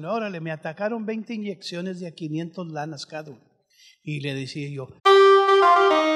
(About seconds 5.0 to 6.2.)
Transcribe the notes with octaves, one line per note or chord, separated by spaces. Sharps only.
G4
G4
F4
G4
D#4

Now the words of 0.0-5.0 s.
Órale, me atacaron 20 inyecciones de a 500 lanas cada uno. Y le decía yo,